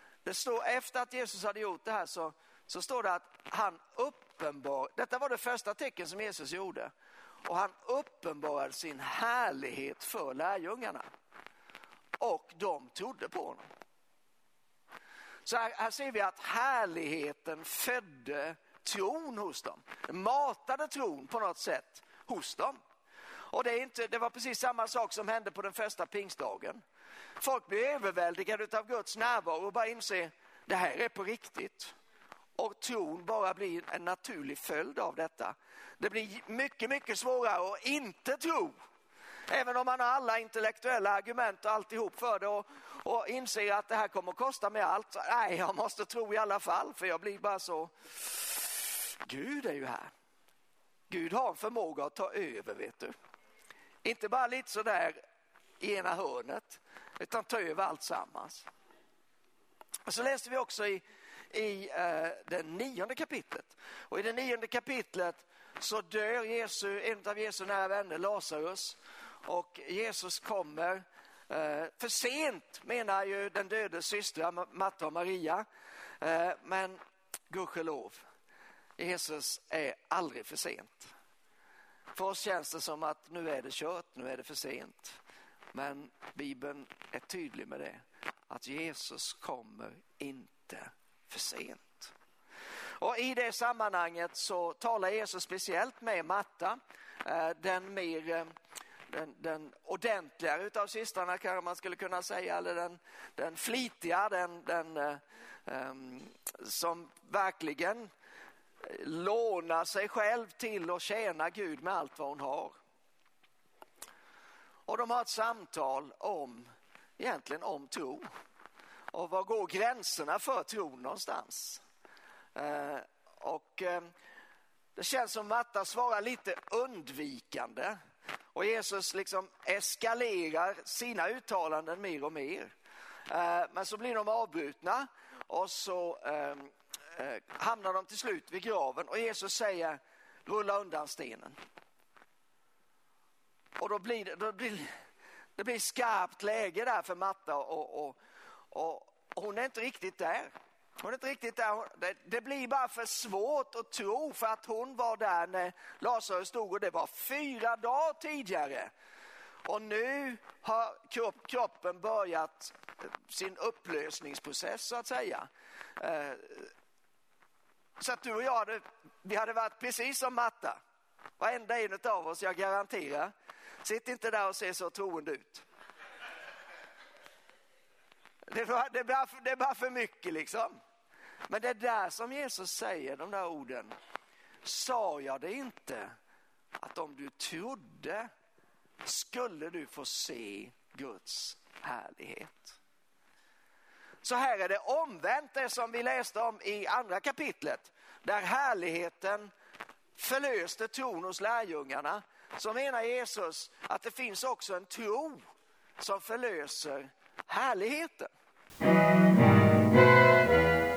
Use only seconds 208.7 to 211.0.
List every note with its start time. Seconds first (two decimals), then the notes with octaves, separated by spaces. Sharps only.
208.82 E3 F#3 D#5
209.36 G#2 B2 D#3 E3 G3 A3
209.93 B2 B4 C5 E5
210.49 E2 B3 B4 F5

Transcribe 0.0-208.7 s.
det står efter att Jesus hade gjort det här så, så står det att han uppenbar, detta var det första tecken som Jesus gjorde. Och han uppenbarade sin härlighet för lärjungarna. Och de trodde på honom. Så här, här ser vi att härligheten födde tron hos dem. Matade tron på något sätt hos dem. Och det, är inte, det var precis samma sak som hände på den första pingstdagen. Folk blir överväldigade av Guds närvaro och bara inser det här är på riktigt. Och tron bara blir en naturlig följd av detta. Det blir mycket, mycket svårare att inte tro. Även om man har alla intellektuella argument och alltihop för det och, och inser att det här kommer att kosta mig allt. Nej, jag måste tro i alla fall för jag blir bara så... Gud är ju här. Gud har en förmåga att ta över, vet du. Inte bara lite sådär i ena hörnet, utan ta över allt sammans. Och så läste vi också i, i eh, det nionde kapitlet. Och i det nionde kapitlet så dör Jesu, en av Jesu nära vänner, Lazarus. Och Jesus kommer eh, för sent, menar ju den dödes systrar Marta och Maria. Eh, men gudskelov, Jesus är aldrig för sent. För oss känns det som att nu är det kört, nu är det för sent. Men Bibeln är tydlig med det, att Jesus kommer inte för sent. Och I det sammanhanget så talar Jesus speciellt med Marta, eh, den mer eh, den, den ordentligare utav systrarna kanske man skulle kunna säga, eller den, den flitiga, den, den um, som verkligen lånar sig själv till att tjäna Gud med allt vad hon har. Och de har ett samtal om, egentligen om tro. Och var går gränserna för tro någonstans? Eh, och eh, det känns som Matta svarar lite undvikande. Och Jesus liksom eskalerar sina uttalanden mer och mer. Eh, men så blir de avbrutna och så eh, Eh, hamnar de till slut vid graven och Jesus säger rulla undan stenen. Och då blir det, då blir, det blir skarpt läge där för Matta och, och, och, och hon är inte riktigt där. Hon är inte riktigt där. Det, det, blir bara för svårt att tro för att hon var där när Lazarus stod och det var fyra dagar tidigare. Och nu har kropp, kroppen börjat sin upplösningsprocess så att säga. Eh, så att du och jag hade, vi hade varit precis som Matta. Varenda en av oss, jag garanterar. Sitt inte där och se så troende ut. Det, var, det, är bara, det är bara för mycket liksom. Men det är där som Jesus säger de där orden. Sa jag det inte att om du trodde skulle du få se Guds härlighet. Så här är det omvänt det som vi läste om i andra kapitlet där härligheten förlöste tron hos lärjungarna så menar Jesus att det finns också en tro som förlöser härligheten.